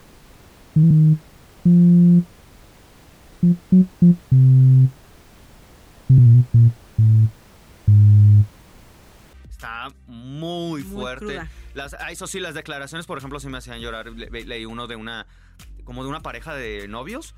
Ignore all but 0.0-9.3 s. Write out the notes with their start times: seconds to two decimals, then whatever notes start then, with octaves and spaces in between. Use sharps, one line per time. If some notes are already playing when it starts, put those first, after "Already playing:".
0.76 D#3
0.83 E3
0.91 D#3
1.65 F3
3.43 F3
3.72 F#3
4.02 F3
4.32 C3
6.10 C3
6.18 B2
6.26 A#2
6.34 B2
6.54 A#2
6.98 A2
7.88 G#2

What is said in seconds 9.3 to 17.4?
Está muy, fuerte. Las, ah, eso sí, las declaraciones, por ejemplo, sí me hacían llorar. leí uno de una como de una pareja de novios.